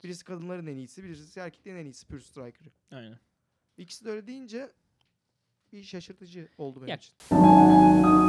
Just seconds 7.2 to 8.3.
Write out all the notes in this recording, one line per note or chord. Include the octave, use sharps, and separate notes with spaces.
G#1 F#2 D#3 A5
G#5
F#5
G#5
D#3 D#6